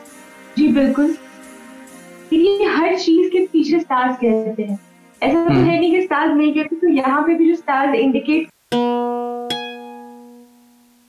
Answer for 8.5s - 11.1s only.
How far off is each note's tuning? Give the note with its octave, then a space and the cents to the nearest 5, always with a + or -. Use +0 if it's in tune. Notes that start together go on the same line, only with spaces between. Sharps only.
B3 -40
G#5 +5